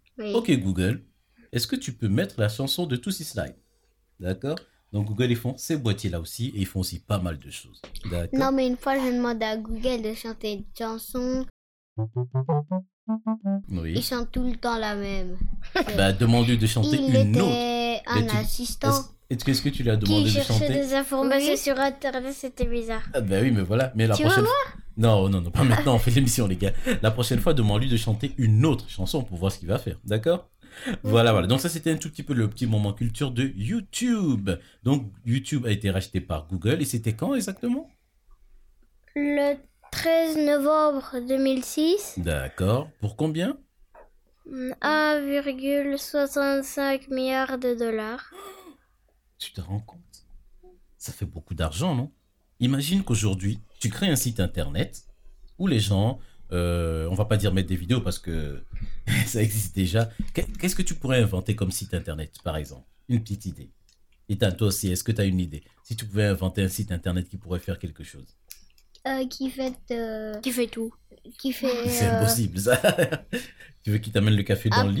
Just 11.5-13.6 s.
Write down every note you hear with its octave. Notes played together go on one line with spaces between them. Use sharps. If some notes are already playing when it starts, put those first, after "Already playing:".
A2
B2
C3
E3
D3
F#3
A3
A3
G3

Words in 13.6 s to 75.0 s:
Oui. Il chante tout le temps la même. Bah, demande-lui de chanter Il une autre. était un tu- assistant. Est-ce que- est-ce que tu lui as Qui demandé de cherchait chanter des informations Oui. sur Internet, c'était bizarre. Ah bah oui, mais voilà. Mais la Tu prochaine fois... Non, non, non, pas maintenant, on fait l'émission, les gars. La prochaine fois, demande-lui de chanter une autre chanson pour voir ce qu'il va faire. D'accord? Voilà, voilà. Donc ça, c'était un tout petit peu le petit moment culture de YouTube. Donc, YouTube a été racheté par Google. Et c'était quand exactement? Le 13 novembre 2006. D'accord. Pour combien? 1,65 milliard de dollars. Tu te rends compte? Ça fait beaucoup d'argent, non? Imagine qu'aujourd'hui, tu crées un site internet où les gens, euh, on va pas dire mettre des vidéos parce que ça existe déjà. Qu'est- Qu'est-ce que tu pourrais inventer comme site internet, par exemple? Une petite idée. Et toi aussi, est-ce que tu as une idée? Si tu pouvais inventer un site internet qui pourrait faire quelque chose. Euh, qui fait, euh, Qui fait tout. qui fait C'est euh, impossible, ça. tu veux qu'il t'amène le café dans un le lit?